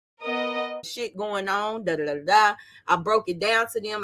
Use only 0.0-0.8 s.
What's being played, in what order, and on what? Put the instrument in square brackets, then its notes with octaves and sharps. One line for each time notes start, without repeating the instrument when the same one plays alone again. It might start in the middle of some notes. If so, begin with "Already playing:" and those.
[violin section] B3 A#4 D#5 D#6